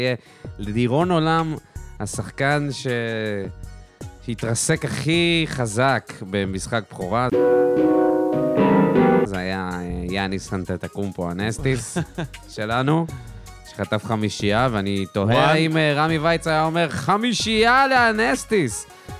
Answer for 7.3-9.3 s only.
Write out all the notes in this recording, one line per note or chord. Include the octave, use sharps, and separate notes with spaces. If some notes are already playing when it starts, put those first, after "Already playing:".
D4 F#4 B4
D#4 F#4 C5
D#3 C4 D#5
C#3 G3 C4 A4 A#4
E3
F#3 A#3 B3 G4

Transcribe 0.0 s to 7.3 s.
יהיה לדיראון עולם, השחקן ש... שהתרסק הכי חזק במשחק בכורה,